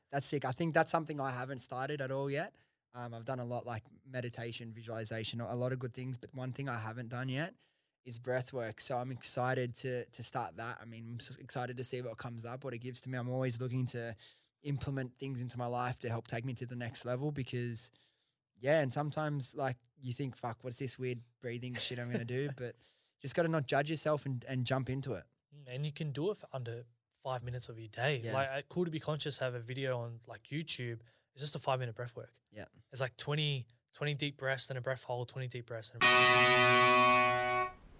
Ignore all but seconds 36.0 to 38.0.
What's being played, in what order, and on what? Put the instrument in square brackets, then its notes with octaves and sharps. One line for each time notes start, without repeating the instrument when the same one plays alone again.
[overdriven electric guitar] F#4 D#5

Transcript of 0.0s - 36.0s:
That's sick. I think that's something I haven't started at all yet. Um, I've done a lot like meditation, visualization, a lot of good things, but one thing I haven't done yet is breath work. So I'm excited to to start that. I mean, I'm excited to see what comes up, what it gives to me. I'm always looking to implement things into my life to help take me to the next level because yeah, and sometimes like you think, fuck, what's this weird breathing shit I'm gonna do? But just gotta not judge yourself and, and jump into it. Mm, and you can do it for under five minutes of your day. Yeah. Like Cool to Be Conscious have a video on like YouTube. It's just a five minute breath work. Yeah. It's like 20, 20 deep breaths and a breath hold, 20 deep breaths and a